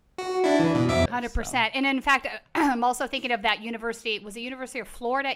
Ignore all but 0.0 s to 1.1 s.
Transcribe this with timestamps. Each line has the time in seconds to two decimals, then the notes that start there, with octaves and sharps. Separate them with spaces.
0.18 F#4
0.44 D4 E4
0.59 E3
0.75 B2
0.88 F2 E5 D6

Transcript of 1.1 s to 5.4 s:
so. Hundred percent. And in fact, I'm also thinking of that university. Was it University of Florida?